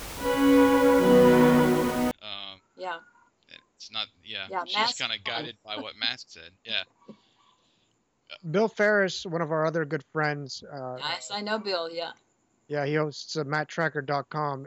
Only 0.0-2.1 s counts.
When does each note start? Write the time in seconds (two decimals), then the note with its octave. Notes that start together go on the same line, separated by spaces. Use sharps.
0.21 C#4 B4
1.00 D#3 F#3 B3 F#4 B4
1.79 B3 D#4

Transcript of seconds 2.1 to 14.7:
Um, Yeah, it's not yeah. Yeah, she's kind of guided by what Mask said. Yeah. Bill Ferris, one of our other good friends, uh, yes, I know Bill. Yeah. yeah, he hosts uh, MattTracker.com.